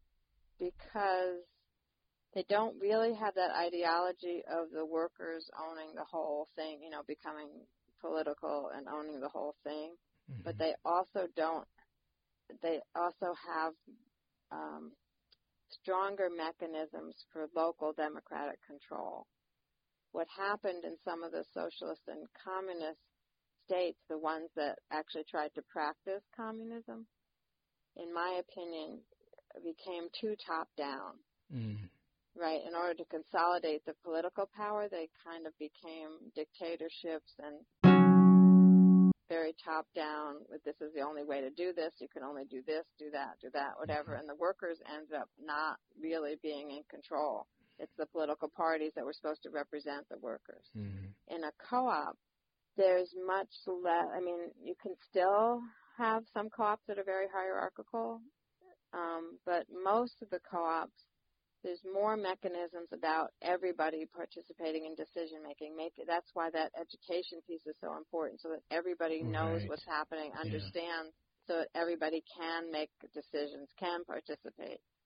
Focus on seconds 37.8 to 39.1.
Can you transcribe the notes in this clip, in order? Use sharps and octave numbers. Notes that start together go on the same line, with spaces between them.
F#3 C#4 F#4